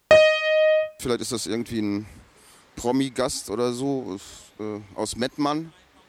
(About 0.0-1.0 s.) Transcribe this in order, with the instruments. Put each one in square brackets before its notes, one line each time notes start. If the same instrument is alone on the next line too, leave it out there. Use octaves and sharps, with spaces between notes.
[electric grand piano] D#5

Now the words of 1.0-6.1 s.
Vielleicht ist das irgendwie ein Promi-Gast oder so äh, aus Mettmann.